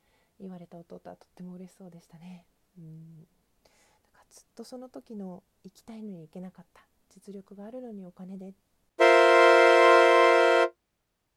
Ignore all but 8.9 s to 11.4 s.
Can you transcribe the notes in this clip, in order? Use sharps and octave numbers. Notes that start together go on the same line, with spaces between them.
F4 A#4 C5 E5 C6